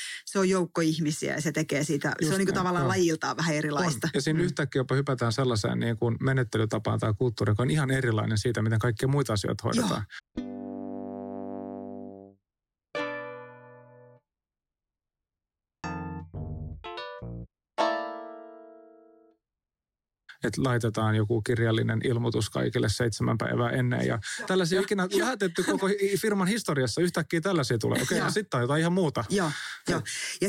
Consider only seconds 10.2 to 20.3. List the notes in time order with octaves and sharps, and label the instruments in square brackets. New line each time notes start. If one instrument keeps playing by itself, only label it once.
[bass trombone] G2 [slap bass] B3 D4
[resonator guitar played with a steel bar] B2 D4 B4 D5
[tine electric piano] F2 D#3 A5
G1 D#2
F4 A4
B4 D5
A#1
[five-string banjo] A3 A#3 E4 D5